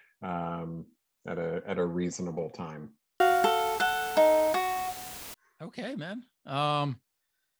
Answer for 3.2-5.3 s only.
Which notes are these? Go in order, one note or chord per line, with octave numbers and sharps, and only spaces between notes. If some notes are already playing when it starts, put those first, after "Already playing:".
Already playing: F#4 F5
A4
A4 F#5
D#4
F#4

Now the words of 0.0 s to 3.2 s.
um, at a at a reasonable time.